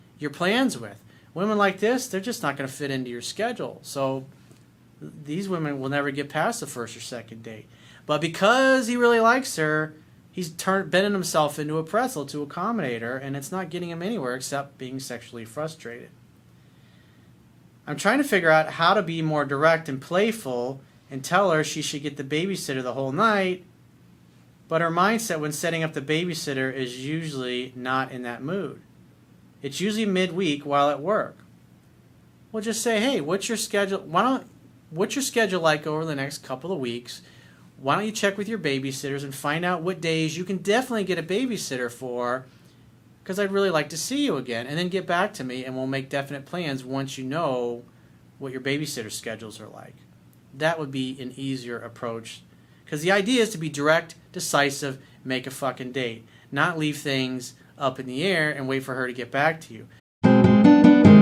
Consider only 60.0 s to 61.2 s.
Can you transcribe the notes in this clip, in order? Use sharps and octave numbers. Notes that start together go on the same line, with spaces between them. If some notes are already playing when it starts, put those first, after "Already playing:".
B2 G#3 C4
G#3 C4
B3 D4
B3 D4
C3 D#3 G#3 C4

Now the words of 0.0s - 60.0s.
your plans with. Women like this, they're just not going to fit into your schedule. So these women will never get past the first or second date. But because he really likes her, he's turned bending himself into a pretzel to accommodate her, and it's not getting him anywhere except being sexually frustrated. I'm trying to figure out how to be more direct and playful and tell her she should get the babysitter the whole night, but her mindset when setting up the babysitter is usually not in that mood. It's usually midweek while at work. We'll just say, "Hey, what's your schedule? Why don't what's your schedule like over the next couple of weeks? Why don't you check with your babysitters and find out what days you can definitely get a babysitter for?" Because I'd really like to see you again, and then get back to me, and we'll make definite plans once you know what your babysitter schedules are like. That would be an easier approach. Because the idea is to be direct, decisive, make a fucking date, not leave things up in the air and wait for her to get back to you.